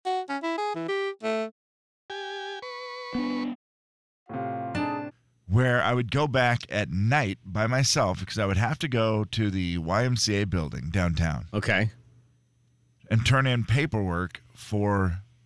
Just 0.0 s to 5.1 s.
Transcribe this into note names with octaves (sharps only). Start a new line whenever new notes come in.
F#4
C#4
E4
G#4
E3
G4
A3
G4 G#5
B4 C#6
B3 D4
A2 C3 F4 F5
D4 D#4 G#4 A5